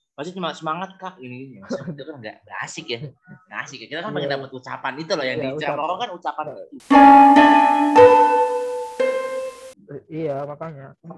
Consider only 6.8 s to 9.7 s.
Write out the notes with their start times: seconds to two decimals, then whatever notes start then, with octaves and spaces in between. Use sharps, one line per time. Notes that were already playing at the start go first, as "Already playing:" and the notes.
6.90 C#4 D4 D5 G#5
7.36 D4 D5 E5 G#5
7.96 B4 A5
9.00 C5